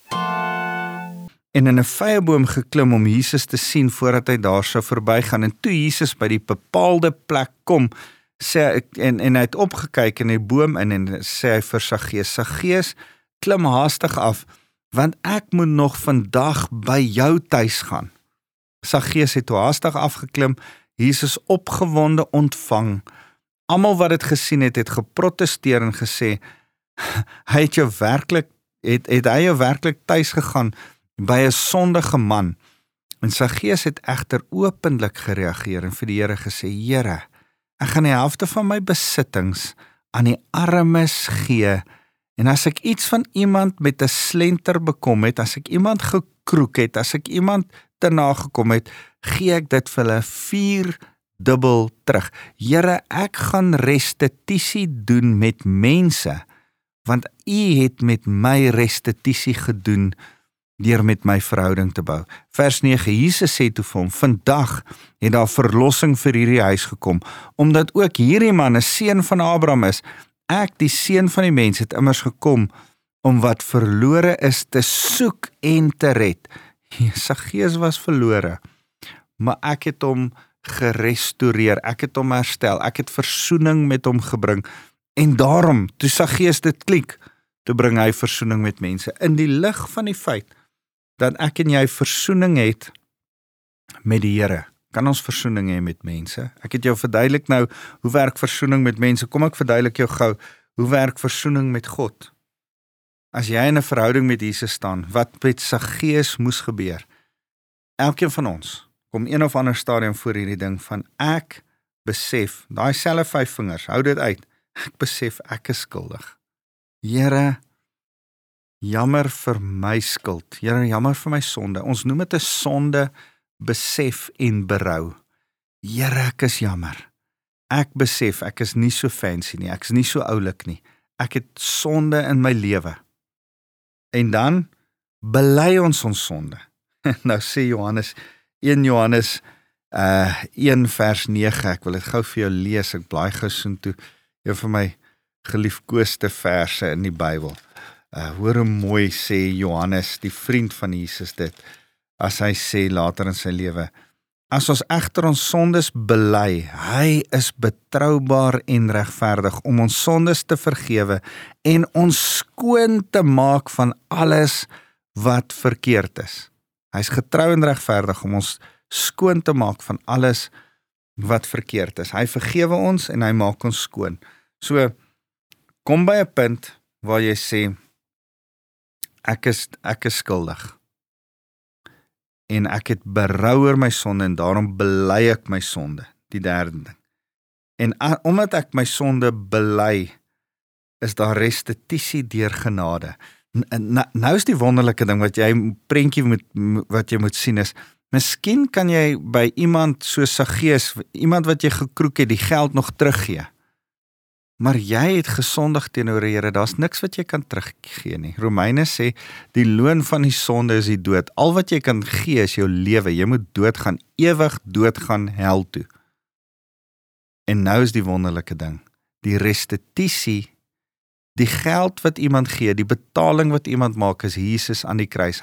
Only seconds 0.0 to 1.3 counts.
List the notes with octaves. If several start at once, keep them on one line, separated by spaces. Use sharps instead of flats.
F3 A3 A#3 F4 F#5 A5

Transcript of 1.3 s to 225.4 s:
en in 'n vyeboom geklim om Jesus te sien voordat hy daar sou verbygaan en toe Jesus by die bepaalde plek kom sê en en hy het opgekyk in die boom in en sê hy vir Saggeus Saggeus klim haastig af want ek moet nog vandag by jou tuis gaan Saggeus het toe haastig afgeklim Jesus opgewonde ontvang almal wat dit gesien het het geprotesteer en gesê hy het jou werklik het het hy jou werklik tuis gegaan by 'n sondige man. En sy gees het egter openlik gereageer en vir die Here gesê: "Here, ek gaan die helfte van my besittings aan die armes gee. En as ek iets van iemand met 'n slenter bekom het, as ek iemand gekroek het, as ek iemand te nagekom het, gee ek dit vir hulle 4 dubbel terug. Here, ek gaan restituisie doen met mense, want U het met my restituisie gedoen." deur met my verhouding te bou. Vers 9: Jesus sê toe vir hom: "Vandag het daar verlossing vir hierdie huis gekom, omdat ook hierdie man 'n seun van Abraham is. Ek, die seun van die mens, het immers gekom om wat verlore is te soek en te red." Sy gees was verlore, maar ek het hom gerestoreer. Ek het hom herstel. Ek het verzoening met hom gebring. En daarom, toe sy gees dit klik, toe bring hy verzoening met mense in die lig van die feit dat ek en jy versoening het met die Here. Kan ons versoening hê met mense? Ek het jou verduidelik nou hoe werk versoening met mense. Kom ek verduidelik jou gou hoe werk versoening met God? As jy in 'n verhouding met Jesus staan, wat met sy gees moes gebeur? Elkeen van ons kom een of ander stadium voor hierdie ding van ek besef, daai selfe vyf vingers, hou dit uit. Ek besef ek is skuldig. Here, jammer vir my skuld. Here, jammer vir my sonde. Ons noem dit 'n sonde besef en berou. Here, ek is jammer. Ek besef ek is nie so fancy nie. Ek is nie so oulik nie. Ek het sonde in my lewe. En dan bely ons ons sonde. nou sê Johannes 1 Johannes uh 1 vers 9. Ek wil dit gou vir jou lees. Ek blaai gou soontoe. Een van my geliefkoeste verse in die Bybel. Uh hoor hoe mooi sê Johannes, die vriend van Jesus dit. As hy sê later in sy lewe, As ons egter ons sondes bely, hy is betroubaar en regverdig om ons sondes te vergewe en ons skoon te maak van alles wat verkeerd is. Hy's getrou en regverdig om ons skoon te maak van alles wat verkeerd is. Hy vergewe ons en hy maak ons skoon. So kom by 'n punt waar jy sê ek is ek is skuldig en ek het berou oor my sonde en daarom bely ek my sonde die derde ding. En a, omdat ek my sonde bely is daar restituisie deur genade. Nou, nou is die wonderlike ding wat jy prentjie moet wat jy moet sien is miskien kan jy by iemand so Saggeus iemand wat jy gekroek het die geld nog teruggee Maar jy het gesondig teenoor die Here. Daar's niks wat jy kan teruggee nie. Romeine sê die loon van die sonde is die dood. Al wat jy kan gee is jou lewe. Jy moet doodgaan, ewig doodgaan hel toe. En nou is die wonderlike ding. Die restituisie, die geld wat iemand gee, die betaling wat iemand maak is Jesus aan die kruis.